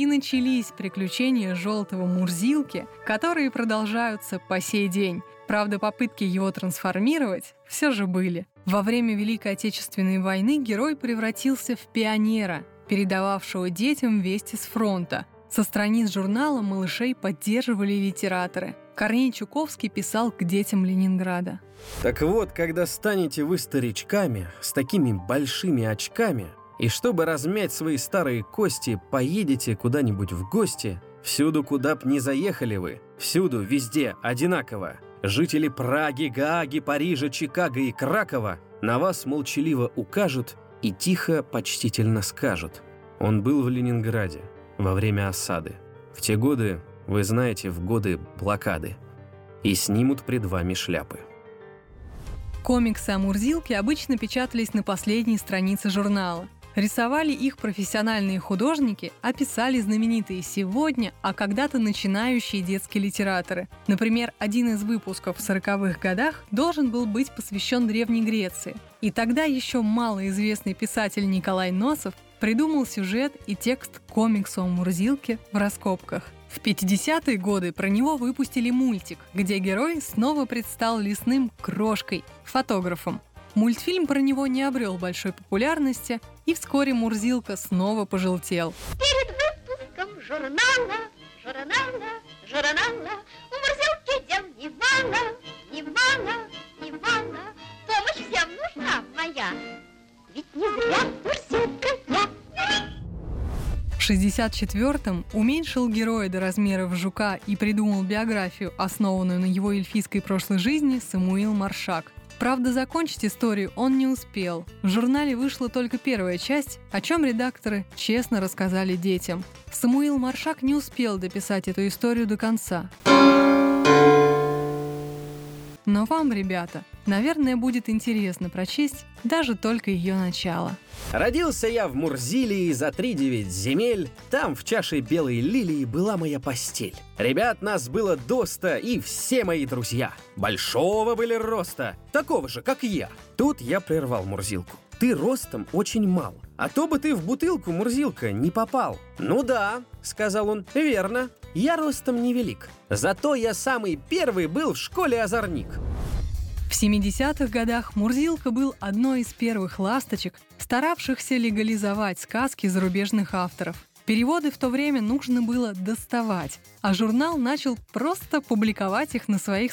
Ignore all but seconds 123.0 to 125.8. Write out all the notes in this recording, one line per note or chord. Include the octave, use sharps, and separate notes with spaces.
G3 C#4 F4
D3 F4 B4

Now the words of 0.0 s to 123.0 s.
начались приключения желтого Мурзилки, которые продолжаются по сей день. Правда, попытки его трансформировать все же были. Во время Великой Отечественной войны герой превратился в пионера, передававшего детям вести с фронта. Со страниц журнала малышей поддерживали литераторы. Корней Чуковский писал к детям Ленинграда. Так вот, когда станете вы старичками, с такими большими очками, и чтобы размять свои старые кости, поедете куда-нибудь в гости, всюду, куда б не заехали вы, всюду, везде, одинаково. Жители Праги, Гааги, Парижа, Чикаго и Кракова на вас молчаливо укажут и тихо, почтительно скажут. Он был в Ленинграде во время осады. В те годы, вы знаете, в годы блокады. И снимут пред вами шляпы. Комиксы о Мурзилке обычно печатались на последней странице журнала– Рисовали их профессиональные художники, а писали знаменитые сегодня, а когда-то начинающие детские литераторы. Например, один из выпусков в 40-х годах должен был быть посвящен Древней Греции. И тогда еще малоизвестный писатель Николай Носов придумал сюжет и текст комикса о Мурзилке в раскопках. В 50-е годы про него выпустили мультик, где герой снова предстал лесным крошкой, фотографом. Мультфильм про него не обрел большой популярности, и вскоре Мурзилка снова пожелтел. Перед выпуском журнала, журнала, журнала У Мурзилки дел немало, немало, немало Помощь всем нужна моя, ведь не зря в 64-м уменьшил героя до размеров жука и придумал биографию, основанную на его эльфийской прошлой жизни, Самуил Маршак. Правда, закончить историю он не успел. В журнале вышла только первая часть, о чем редакторы честно рассказали детям. Самуил Маршак не успел дописать эту историю до конца.